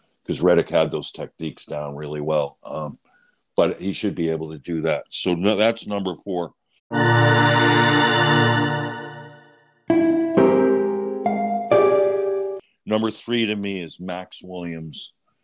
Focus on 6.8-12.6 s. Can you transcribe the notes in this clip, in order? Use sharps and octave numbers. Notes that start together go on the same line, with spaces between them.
A#2 D3 A#5 F#6 A6
E4
G#3 C4 G4 A#4
F5
G4 G#4 D5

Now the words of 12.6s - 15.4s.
Number three to me is Maxx Williams,